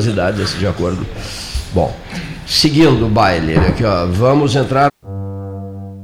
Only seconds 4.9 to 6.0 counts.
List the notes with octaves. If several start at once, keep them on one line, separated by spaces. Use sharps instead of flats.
G2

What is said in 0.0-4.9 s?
idades assim, de acordo. Bom, seguindo o baile, aqui, ó, vamos entrar